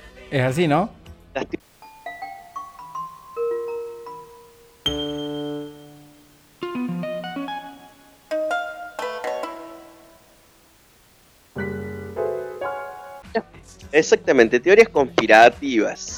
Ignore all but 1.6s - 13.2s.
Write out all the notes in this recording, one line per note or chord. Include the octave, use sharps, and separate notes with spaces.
A5
F5
G5
C#6
B5
C6
A#4
F4
A#5
B5
D3 G7
F4
B3
F3
D#5
F#5
C#4
G#5
D#4
F5
A3 B4
B2 C#5
E4
F#1 G3 F#6 B6
F#4 G#4 A4 B4 C5 E5
C#5 F#5 G#5 C6 F6